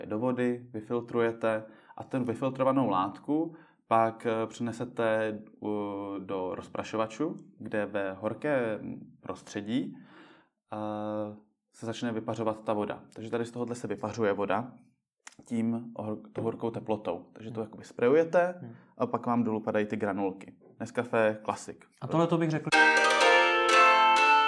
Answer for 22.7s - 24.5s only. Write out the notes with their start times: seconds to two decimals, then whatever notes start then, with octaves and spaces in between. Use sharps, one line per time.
22.72 A#3 D#4 G4
22.97 D5
23.04 D#5
23.10 D5
23.21 C4 F4 A4 A#4
23.69 A3 C4 F4 A4
24.16 D4 A4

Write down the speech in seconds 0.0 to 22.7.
je do vody, vyfiltrujete a ten vyfiltrovanou látku pak eh, přenesete do rozprašovaču, kde ve horké prostředí eh, se začne vypařovat ta voda. Takže tady z tohohle se vypařuje voda tím to horkou teplotou. Takže to jakoby sprejujete hmm. a pak vám dolů padají ty granulky. Nescafé klasik. A tohle to bych řekl,